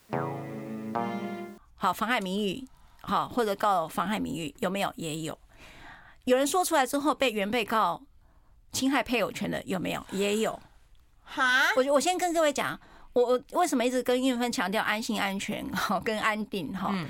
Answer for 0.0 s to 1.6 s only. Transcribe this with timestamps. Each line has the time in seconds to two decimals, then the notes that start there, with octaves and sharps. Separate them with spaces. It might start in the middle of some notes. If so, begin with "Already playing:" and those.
0.13 E2 A2 C#3
0.95 A#2 G3 G#3 F4